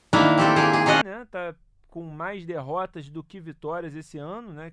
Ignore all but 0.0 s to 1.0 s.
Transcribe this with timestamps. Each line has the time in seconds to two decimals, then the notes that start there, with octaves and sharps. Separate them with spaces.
0.13 D#3 A#3 D4 E4
0.38 C4 G4 A4
0.56 A#3 G4 G#4
0.73 G#4
0.86 A#3 C#4 A4 D#5 F#5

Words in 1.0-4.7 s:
né? Tá com mais derrotas do que vitórias esse ano, né?